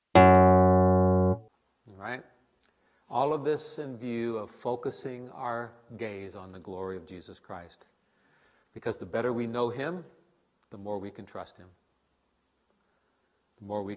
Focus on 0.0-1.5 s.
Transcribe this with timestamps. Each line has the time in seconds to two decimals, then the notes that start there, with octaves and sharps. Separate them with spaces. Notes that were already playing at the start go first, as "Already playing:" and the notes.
0.15 F#2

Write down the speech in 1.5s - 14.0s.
All right? All of this in view of focusing our gaze on the glory of Jesus Christ. Because the better we know Him, the more we can trust Him. The more we